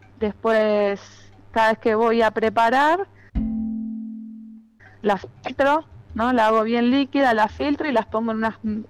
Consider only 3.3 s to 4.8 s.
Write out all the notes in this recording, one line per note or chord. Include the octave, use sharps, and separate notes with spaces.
A3 C4